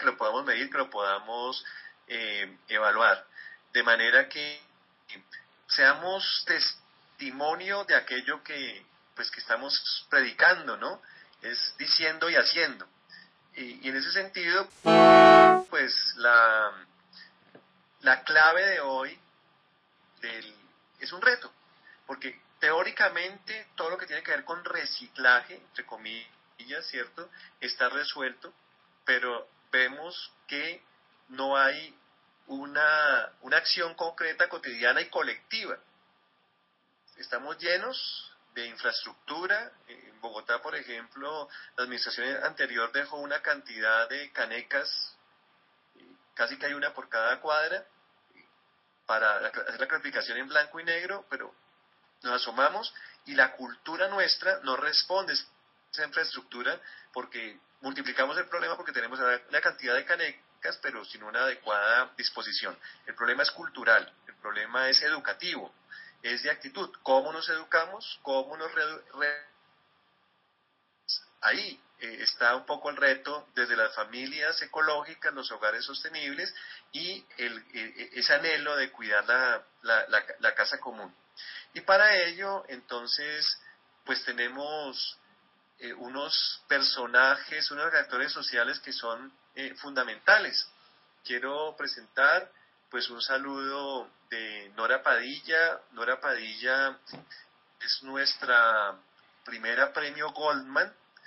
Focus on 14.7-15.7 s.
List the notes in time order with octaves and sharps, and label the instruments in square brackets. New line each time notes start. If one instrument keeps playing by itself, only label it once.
[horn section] E3 A3 [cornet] F#4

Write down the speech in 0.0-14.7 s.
que lo podamos medir, que lo podamos eh, evaluar, de manera que seamos testimonio de aquello que pues que estamos predicando, ¿no? Es diciendo y haciendo. Y, en ese sentido,